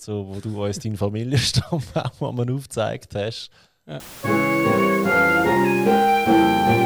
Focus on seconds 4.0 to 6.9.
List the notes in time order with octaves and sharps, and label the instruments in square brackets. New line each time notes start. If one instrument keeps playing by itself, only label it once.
[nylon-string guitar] C#3 E3 G#3 E4 G#4 [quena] C#5
[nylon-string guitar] E3 G3 C4 G4 A#4
[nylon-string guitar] F2 E3 G3 C#4 [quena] F5
[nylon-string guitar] C3 G3 C#4 F4 G#4 [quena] A#5
[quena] G#5
[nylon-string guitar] G#3 E4 A#4 E5 [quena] G5
[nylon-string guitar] F2 C#3 G3 A#3 E4 [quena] G5
[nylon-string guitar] A#2 G3 A#3 C#4 F4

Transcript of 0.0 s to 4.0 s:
so, wo du uns deinen Familienstamm auch mal aufgezeigt hast. Ja.